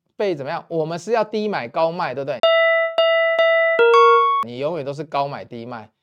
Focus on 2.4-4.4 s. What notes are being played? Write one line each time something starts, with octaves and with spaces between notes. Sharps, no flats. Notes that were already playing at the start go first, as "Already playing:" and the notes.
E5
E5
E5
A#4
C#6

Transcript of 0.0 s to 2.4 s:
被怎么样？我们是要低买高卖，对不对？